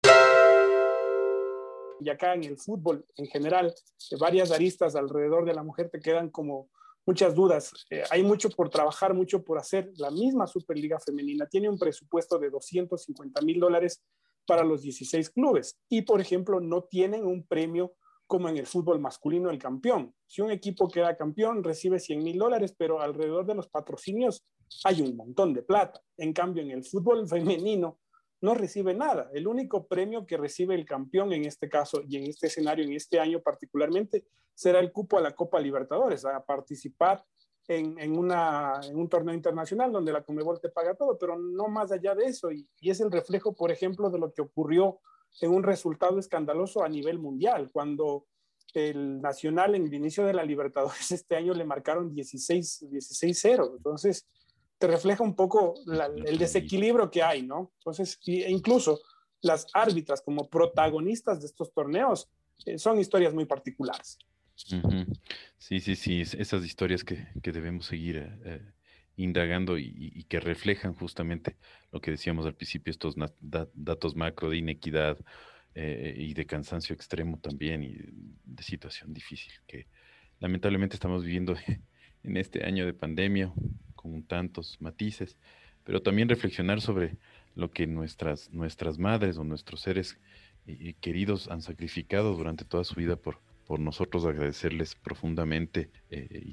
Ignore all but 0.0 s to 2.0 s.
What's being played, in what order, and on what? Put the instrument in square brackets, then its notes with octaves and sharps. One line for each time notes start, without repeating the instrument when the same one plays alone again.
[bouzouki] G4 A#4 C5 E5